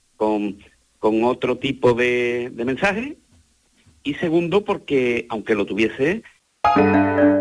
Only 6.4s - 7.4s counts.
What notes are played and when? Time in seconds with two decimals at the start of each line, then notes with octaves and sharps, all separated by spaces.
6.64 F5 G#5 A5 D#6
6.76 G2 G#4 A4 F#5 D#7
6.93 D4 E5 F5
7.18 D4 D5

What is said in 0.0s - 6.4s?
con, con otro tipo de, de mensaje. Y segundo porque, aunque lo tuviese,